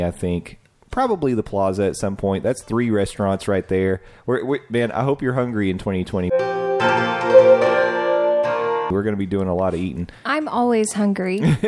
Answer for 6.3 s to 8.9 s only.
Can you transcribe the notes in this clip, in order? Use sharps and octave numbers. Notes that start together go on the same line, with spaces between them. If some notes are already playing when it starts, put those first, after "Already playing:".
Already playing: F3 C4
G4
F3 A#3 D#4 A4
G4
F4 A4
A#4
C5
G4 A#4
F3 A#3 D4 F4 A#4 D5
D#3 A#3 D4 F4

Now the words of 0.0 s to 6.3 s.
I think probably the Plaza at some point. That's three restaurants right there. We're, we man, I hope you're hungry in 2020.